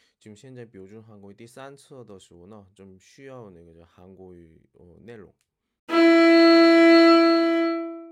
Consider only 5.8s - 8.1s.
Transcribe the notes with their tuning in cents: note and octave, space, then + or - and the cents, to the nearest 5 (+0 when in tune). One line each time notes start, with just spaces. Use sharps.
E4 +20